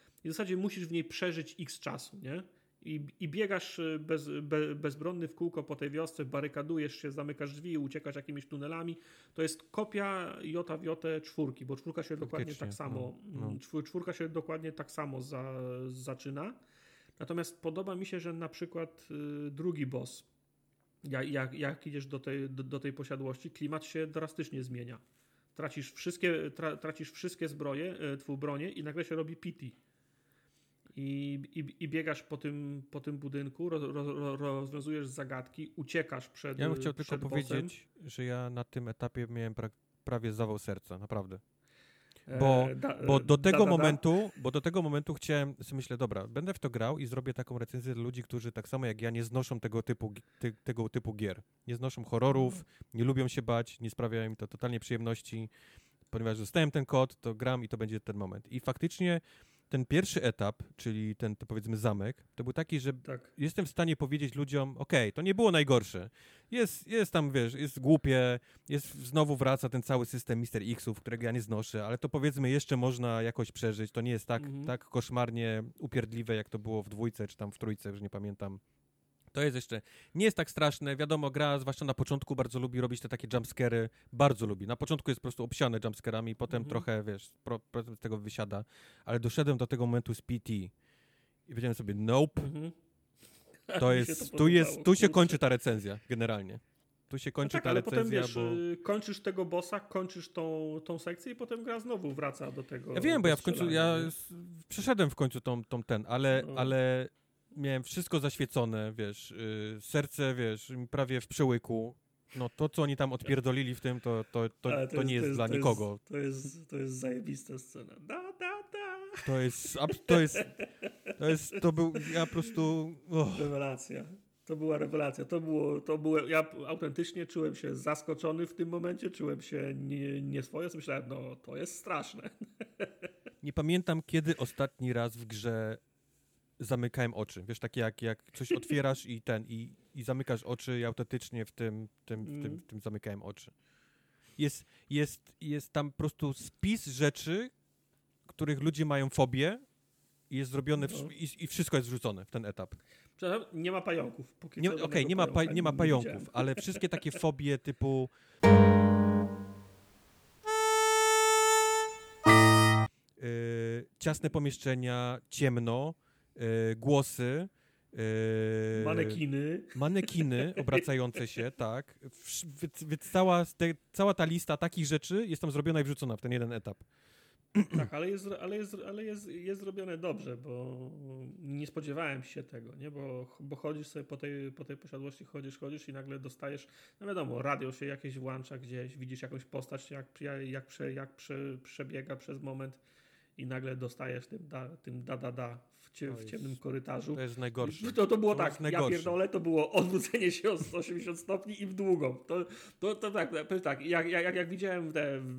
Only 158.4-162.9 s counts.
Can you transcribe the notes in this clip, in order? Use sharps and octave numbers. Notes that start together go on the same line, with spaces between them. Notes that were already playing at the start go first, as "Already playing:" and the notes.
G2 G#3 A#4
A4
A2 D#5 A#5 D6 B6